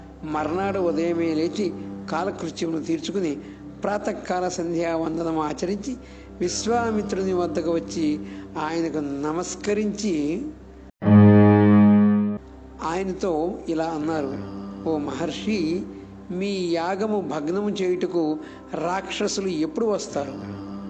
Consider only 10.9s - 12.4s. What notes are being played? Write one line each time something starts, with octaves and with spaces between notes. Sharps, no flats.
G#2